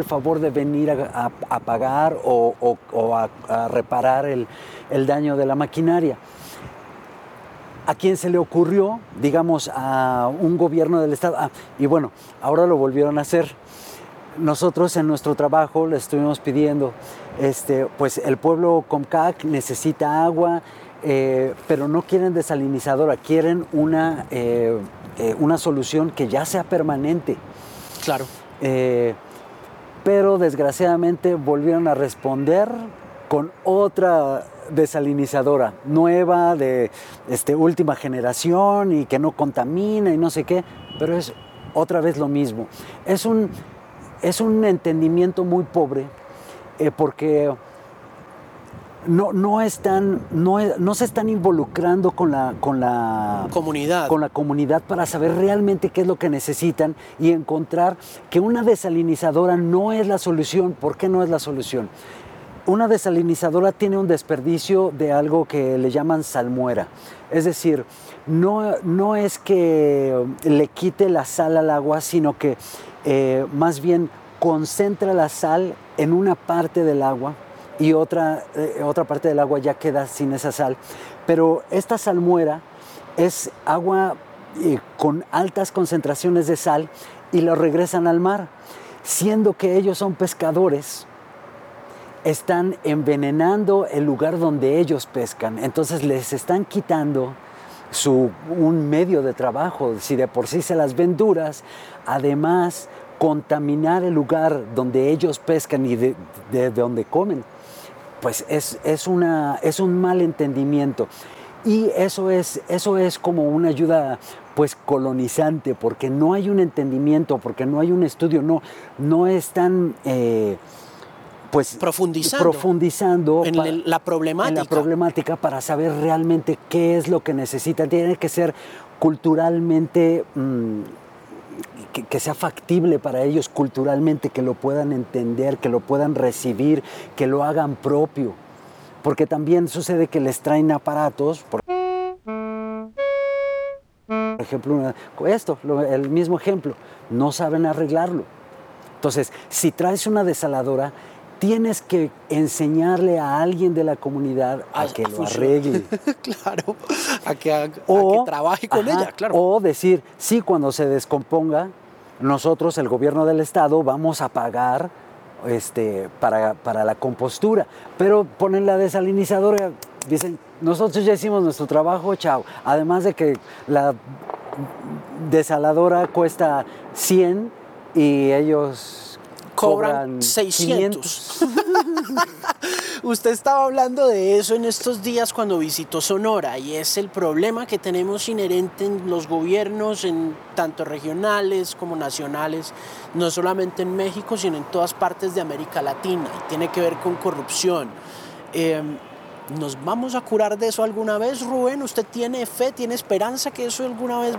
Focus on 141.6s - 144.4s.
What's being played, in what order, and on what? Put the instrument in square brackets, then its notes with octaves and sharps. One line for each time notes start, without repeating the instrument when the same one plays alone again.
[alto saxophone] F#4
A3
C#5
A3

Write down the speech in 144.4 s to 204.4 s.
ejemplo, esto, el mismo ejemplo, no saben arreglarlo. Entonces, si traes una desaladora, tienes que enseñarle a alguien de la comunidad a, que lo arregle. claro, a que, trabaje con ella, claro. O decir, sí, cuando se descomponga, nosotros, el gobierno del estado, vamos a pagar este, para, la compostura. Pero ponen la desalinizadora dicen, nosotros ya hicimos nuestro trabajo, chao. Además de que la desaladora cuesta 100 y ellos cobran, 600. Usted estaba hablando de eso en estos días cuando visitó Sonora y es el problema que tenemos inherente en los gobiernos, en tanto regionales como nacionales, no solamente en México, sino en todas partes de América Latina. Tiene que ver con corrupción. Em, ¿Nos vamos a curar de eso alguna vez, Rubén? ¿Usted tiene fe, tiene esperanza que eso alguna vez